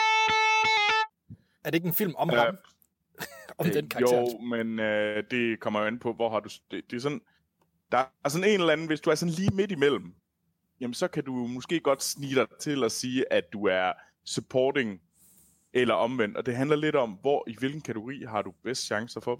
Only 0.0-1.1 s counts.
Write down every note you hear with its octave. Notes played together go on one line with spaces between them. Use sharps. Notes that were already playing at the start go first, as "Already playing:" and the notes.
Already playing: A4
A4
A4
G#4
A4